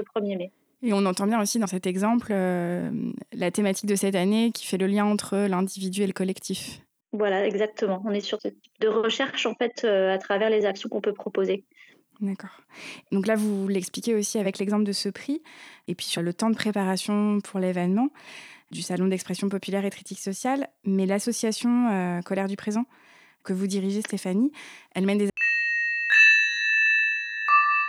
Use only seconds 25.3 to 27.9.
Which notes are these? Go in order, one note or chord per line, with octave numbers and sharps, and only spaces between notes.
A#6 E7
G#6 A6 E7
D6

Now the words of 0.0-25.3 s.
1er mai. Et on entend bien aussi dans cet exemple euh, la thématique de cette année qui fait le lien entre l'individu et le collectif. Voilà, exactement. On est sur de recherche en fait euh, à travers les actions qu'on peut proposer. D'accord. Donc là, vous l'expliquez aussi avec l'exemple de ce prix, et puis sur le temps de préparation pour l'événement du Salon d'expression populaire et critique sociale, mais l'association euh, Colère du Présent que vous dirigez, Stéphanie, elle mène des